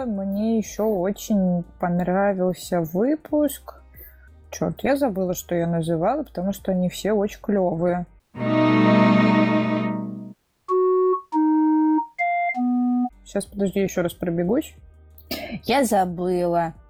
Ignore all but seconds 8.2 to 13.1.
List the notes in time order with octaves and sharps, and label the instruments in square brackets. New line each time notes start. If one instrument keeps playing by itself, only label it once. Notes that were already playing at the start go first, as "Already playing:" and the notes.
[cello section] B2 G3 A3 D#4
[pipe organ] F#4
D#4
F5
B3